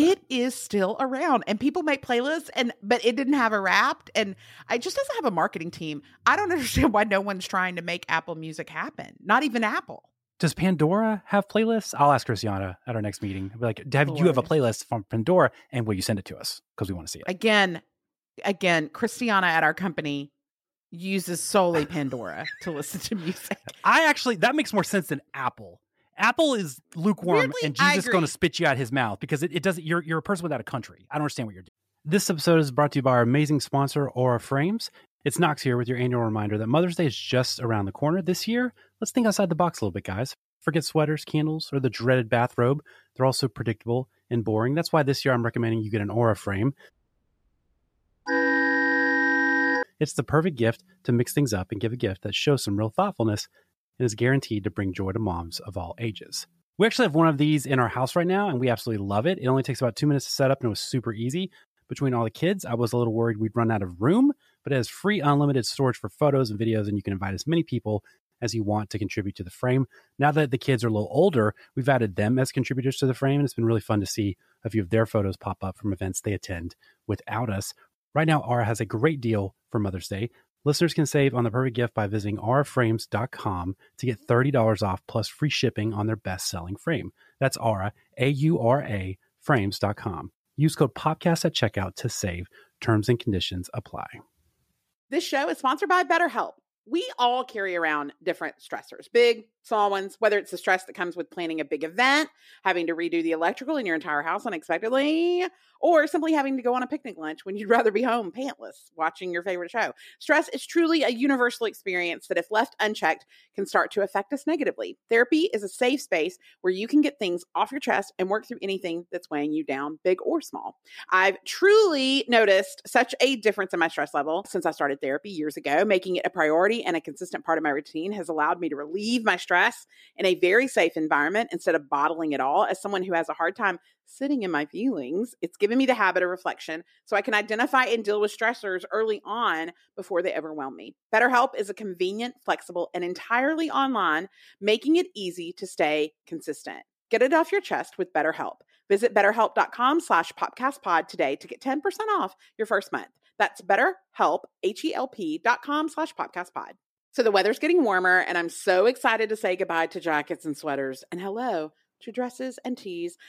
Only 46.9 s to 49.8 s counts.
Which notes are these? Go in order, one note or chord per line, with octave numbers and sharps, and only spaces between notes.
C#4 E4 B4 G6 G#6 A#6